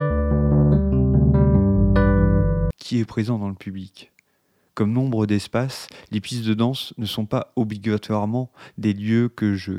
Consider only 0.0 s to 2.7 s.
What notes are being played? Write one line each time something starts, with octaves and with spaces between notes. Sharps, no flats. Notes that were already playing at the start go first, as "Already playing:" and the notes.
Already playing: D3 B4 D5
D2
D2
D2
G3
C3
D2
G3
G2
A1
G2 B4 D5
E3
G1